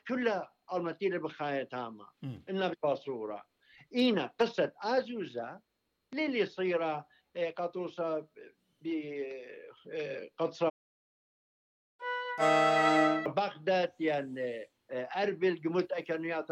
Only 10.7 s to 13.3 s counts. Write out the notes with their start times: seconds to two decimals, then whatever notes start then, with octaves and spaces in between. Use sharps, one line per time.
12.01 B4
12.40 D#3 A3 D#4 E5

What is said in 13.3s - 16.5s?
بغداد يعني أربل جمت أكنيات